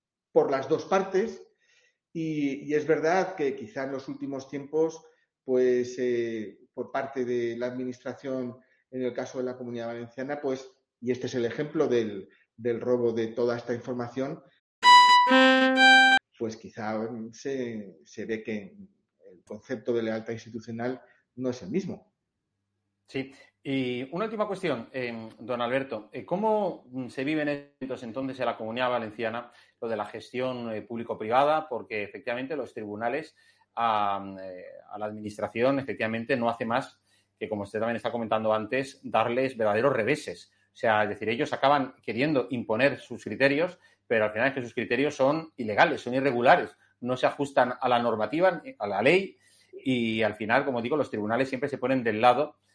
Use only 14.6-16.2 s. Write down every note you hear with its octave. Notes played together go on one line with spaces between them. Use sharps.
B5
C4
G5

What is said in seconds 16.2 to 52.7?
pues quizá se, se ve que el concepto de lealtad institucional no es el mismo. Sí, y una última cuestión, eh, don Alberto. Eh, ¿Cómo se viven estos entonces en la comunidad valenciana lo de la gestión eh, público-privada? Porque efectivamente los tribunales a, la administración efectivamente no hace más que, como usted también está comentando antes, darles verdaderos reveses. O sea, es decir, ellos acaban queriendo imponer sus criterios, pero al final es que sus criterios son ilegales, son irregulares, no se ajustan a la normativa, a la ley, y al final, como digo, los tribunales siempre se ponen del lado